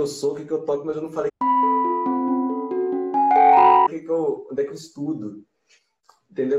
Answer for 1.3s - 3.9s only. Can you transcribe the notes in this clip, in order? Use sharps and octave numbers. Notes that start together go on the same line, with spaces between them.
C4 B5
A4
F4
C4
C#4
A4
F#4
C#4
C#4 G#5
F#5
A4 G5
A#5
F#4 B5